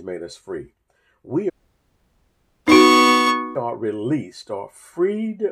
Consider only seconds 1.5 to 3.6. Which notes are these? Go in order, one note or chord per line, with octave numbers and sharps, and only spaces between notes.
B3 D#4 F#4 C#6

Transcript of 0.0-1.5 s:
made us free. We